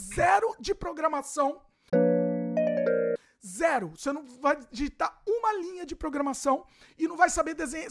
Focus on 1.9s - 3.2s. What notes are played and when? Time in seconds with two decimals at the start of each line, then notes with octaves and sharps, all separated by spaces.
1.93 F3 A#3 D4 B4 C#5
2.57 D#5
2.67 D5
2.77 C#5
2.86 A#4 C5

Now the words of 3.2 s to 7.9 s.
Zero. Você não vai digitar uma linha de programação e não vai saber desenhar.